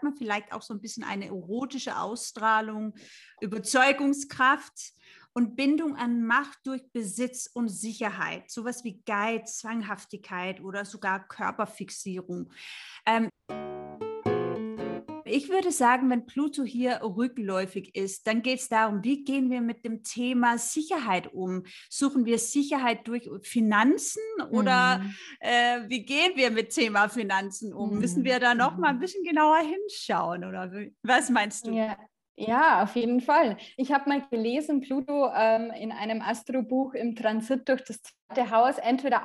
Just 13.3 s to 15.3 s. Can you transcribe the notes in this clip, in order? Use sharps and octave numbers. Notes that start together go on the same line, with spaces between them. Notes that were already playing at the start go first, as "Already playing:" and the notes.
D2 F#4 D#5
A4
B2 F3 B3 F#4 G#4
A3
E2 C#3 F3 A3
D#4